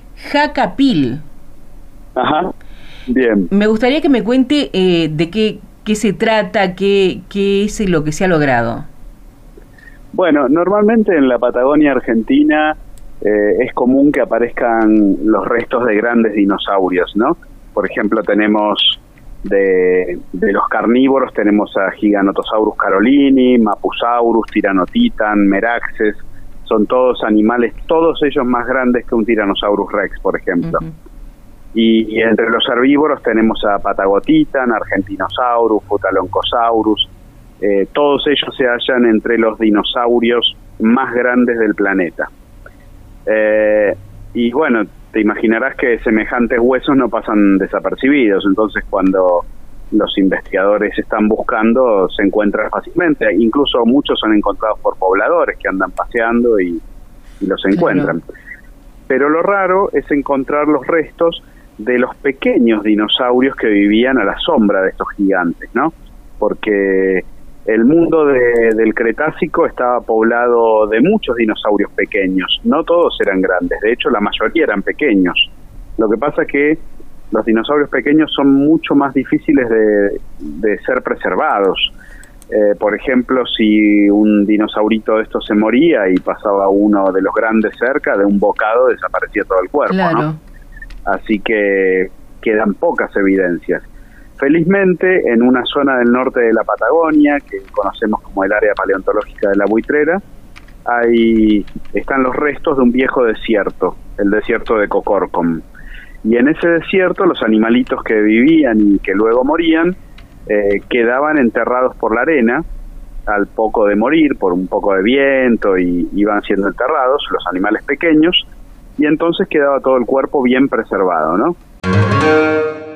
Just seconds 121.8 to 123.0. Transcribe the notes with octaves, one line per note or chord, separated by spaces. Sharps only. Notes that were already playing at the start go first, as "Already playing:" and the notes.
F#2
G#2
F2
C#3
D#3